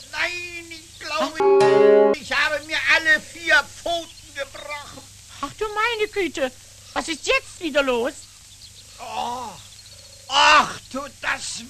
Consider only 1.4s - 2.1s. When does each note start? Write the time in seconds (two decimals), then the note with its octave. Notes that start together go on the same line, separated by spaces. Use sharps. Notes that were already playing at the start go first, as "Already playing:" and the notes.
Already playing: C#4 G4
1.60 G#3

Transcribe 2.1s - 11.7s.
ich habe mir alle vier Pfoten gebrochen. Ach du meine Güte, was ist jetzt wieder los? Oh, ach, tut das